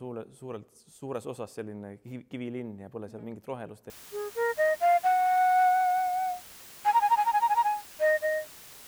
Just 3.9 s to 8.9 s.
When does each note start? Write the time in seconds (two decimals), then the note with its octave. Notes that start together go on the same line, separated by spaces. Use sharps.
4.12 G#4
4.35 A#4
4.57 D#5
4.81 F5
5.04 F#5
6.85 G#5
6.94 A#5
7.01 G#5
7.10 A#5
7.17 G#5
7.26 A#5
7.33 G#5
7.41 A#5
7.49 G#5
7.56 A#5
7.64 G#5
8.00 D#5
8.22 D#5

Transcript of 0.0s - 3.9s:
suure, suurelt, suures osas selline kivilinn ja pole seal mm. mingit rohelust